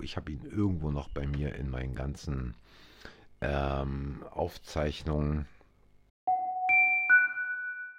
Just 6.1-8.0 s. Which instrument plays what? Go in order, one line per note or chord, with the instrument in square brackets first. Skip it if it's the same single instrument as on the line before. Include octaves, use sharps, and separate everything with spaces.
[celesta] F#5
D7
F#6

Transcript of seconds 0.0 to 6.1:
ich habe ihn irgendwo noch bei mir in meinen ganzen ähm, Aufzeichnungen.